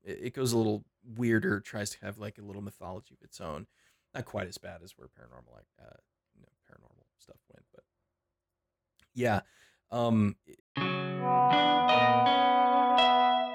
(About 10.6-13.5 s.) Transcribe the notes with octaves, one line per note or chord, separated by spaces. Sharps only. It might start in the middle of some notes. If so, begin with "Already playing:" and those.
C#3 F#3
B3
E2 D4
A#2 A#4 D#5
C#4
E5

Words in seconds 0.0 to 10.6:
It goes a little weirder. Tries to have like a little mythology of its own. Not quite as bad as where paranormal, like uh, you know, paranormal stuff went, but yeah. Um,